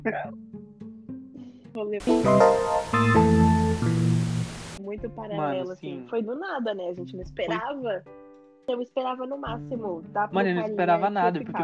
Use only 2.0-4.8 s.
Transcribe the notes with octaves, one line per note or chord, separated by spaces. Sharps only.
B3 E4 A4
C3 G3 B4 D#5 E5 C6
A#4 C5 D#5 F5 A5
A2 A#3 C6 D#6 E6 A6
F2 E3 A3 A4 A5
A#2 E3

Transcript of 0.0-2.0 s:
rolê